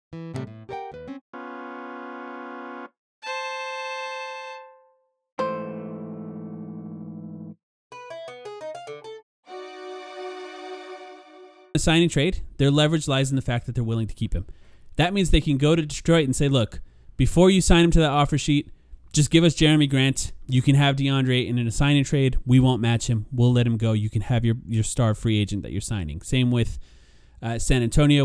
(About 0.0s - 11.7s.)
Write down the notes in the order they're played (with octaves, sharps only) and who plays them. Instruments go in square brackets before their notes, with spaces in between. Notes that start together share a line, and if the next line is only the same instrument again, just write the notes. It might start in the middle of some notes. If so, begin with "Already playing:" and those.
[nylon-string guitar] E3
A2 C3 E3 G3 A3
A2
G4 A4 A#4 C#5 F#5 G5
D#2 B4
C4 C#4
[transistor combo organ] B3 C#4 F4
[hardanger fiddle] C5 A5
[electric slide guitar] G#2 E3 A3 [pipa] C5
[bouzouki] B4
E4
B3
G#4
D#4
F5
D3
A4
[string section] D#4 F#4 D5 F#5 D6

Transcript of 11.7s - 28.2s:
a signing trade, their leverage lies in the fact that they're willing to keep him. That means they can go to Detroit and say, look, before you sign him to that offer sheet, just give us Jerami Grant. You can have DeAndre in a signing trade. We won't match him. We'll let him go. You can have your, your star free agent that you're signing. Same with uh, San Antonio,